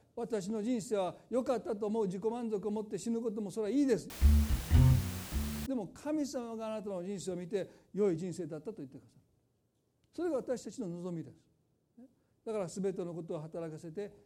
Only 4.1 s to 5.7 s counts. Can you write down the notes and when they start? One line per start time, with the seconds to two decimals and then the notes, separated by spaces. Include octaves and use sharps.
4.21 D2
4.50 D#3 E3
4.71 E2 C3
4.90 F#2
5.32 D2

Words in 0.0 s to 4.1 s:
私の人生は良かったと思う自己満足を持って死ぬこともそれはいいです。